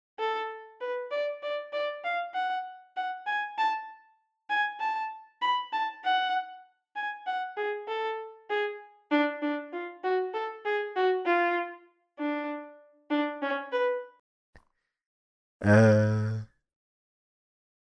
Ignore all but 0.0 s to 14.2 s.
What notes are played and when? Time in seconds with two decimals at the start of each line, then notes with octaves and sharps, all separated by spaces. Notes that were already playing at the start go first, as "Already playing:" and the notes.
0.19 A4
0.81 B4
1.11 D5
1.43 D5
1.73 D5
2.04 F5
2.34 F#5
2.97 F#5
3.26 G#5
3.58 A5
4.50 G#5
4.80 A5
5.42 B5
5.73 A5
6.04 F#5
6.96 G#5
7.27 F#5
7.57 G#4
7.88 A4
8.50 G#4
9.11 D4
9.42 D4
9.73 F4
10.04 F#4
10.34 A4
10.65 G#4
10.96 F#4
11.26 F4
12.19 D4
13.11 D4
13.42 C#4
13.72 B4